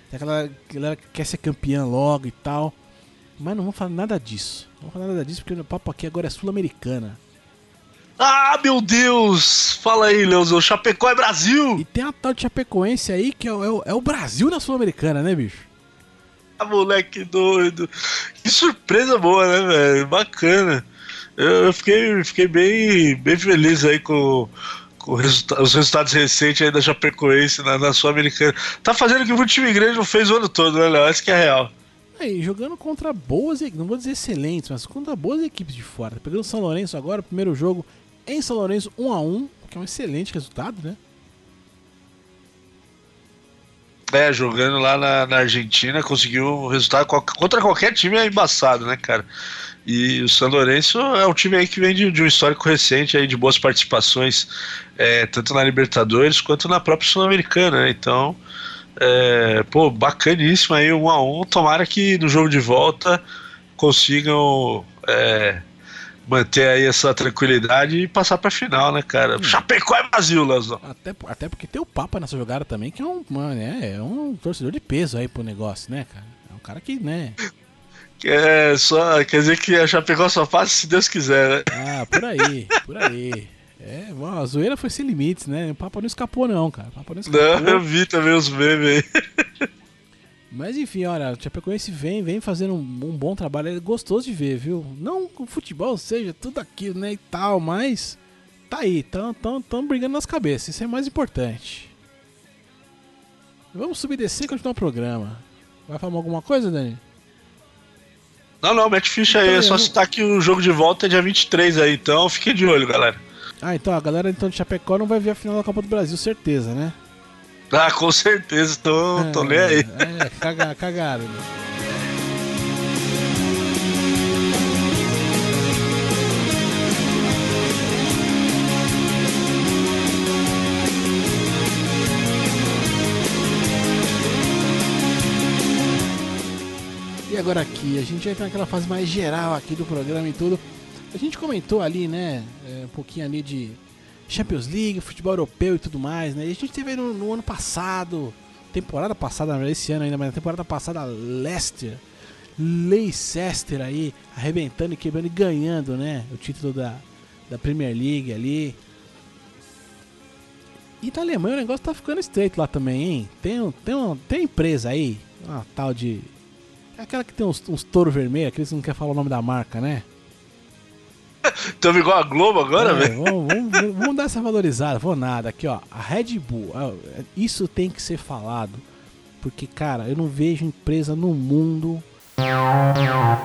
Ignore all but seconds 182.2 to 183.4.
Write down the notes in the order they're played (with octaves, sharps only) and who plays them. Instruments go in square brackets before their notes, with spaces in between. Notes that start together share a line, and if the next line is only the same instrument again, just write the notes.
[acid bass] C3
C#3
C#3
C3
A#2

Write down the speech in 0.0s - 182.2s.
Tem aquela galera que quer ser campeã logo e tal. Mas não vamos falar nada disso. Não vamos falar nada disso porque o papo aqui agora é sul-americana. Ah, meu Deus! Fala aí, Leozão. Chapecó é Brasil! E tem a tal de Chapecoense aí que é, o- é o Brasil na Sul-Americana, né, bicho? Ah, moleque doido. Que surpresa boa, né, velho? Bacana. Eu, fiquei, fiquei bem, bem feliz aí com, com o resulta- os resultados recentes aí da Chapecoense na, na Sul-Americana. Tá fazendo o que o time grande não fez o ano todo, né, Léo? Essa que é real. Aí, jogando contra boas, não vou dizer excelentes, mas contra boas equipes de fora. Tá pegando o São Lourenço agora, primeiro jogo em São Lourenço 1 a 1 que é um excelente resultado, né? É, jogando lá na, na Argentina, conseguiu um resultado contra qualquer time é embaçado, né, cara? E o São Lourenço é um time aí que vem de, de um histórico recente aí de boas participações, é, tanto na Libertadores quanto na própria Sul-Americana, né? Então, é, pô, bacaníssimo aí, um a um. Tomara que no jogo de volta consigam é, manter aí essa tranquilidade e passar pra final, né, cara? Chapecó é Brasil, Leozão. Até, até porque tem o Papa nessa jogada também, que é um, mano, é, é um torcedor de peso aí pro negócio, né, cara? É um cara que, né? Que é só, quer dizer que a Chapecó só passa se Deus quiser, né? Ah, por aí, por aí. É, bom, a zoeira foi sem limites, né? O Papa não escapou, não, cara. O Papa não escapou. Não, eu vi também os memes aí. Mas enfim, olha, o Chapecoense vem, vem fazendo um, um bom trabalho, é gostoso de ver, viu? Não que o futebol seja tudo aquilo, né, e tal, mas tá aí, tão, tão, tão brigando nas cabeças, isso é mais importante. Vamos subir e descer e continuar o programa. Vai falar alguma coisa, Dani? Não, não, mete ficha aí. Então, É só citar que o jogo de volta é dia 23 aí, então fique de olho, galera. Ah, então a galera então, de Chapecó não vai ver a final da Copa do Brasil, certeza, né? Ah, com certeza, tô, tô nem aí. É, caga, cagaram. né? Agora aqui, a gente entra naquela fase mais geral aqui do programa e tudo. A gente comentou ali, né, é, um pouquinho ali de Champions League, futebol europeu e tudo mais, né? E a gente teve no, no ano passado, temporada passada, esse ano ainda, mas na temporada passada, Leicester, Leicester aí, arrebentando e quebrando e ganhando, né? O título da, da Premier League ali. E na Alemanha o negócio tá ficando estreito lá também, hein? Tem, tem, tem empresa aí, uma tal de. É aquela que tem uns, uns touro vermelho, aqueles que não quer falar o nome da marca, né? Tamo igual a Globo agora, É, velho. vamos, vamos- vamos dar essa valorizada, vou nada. Aqui, ó, a Red Bull, isso tem que ser falado. Porque, cara, eu não vejo empresa no mundo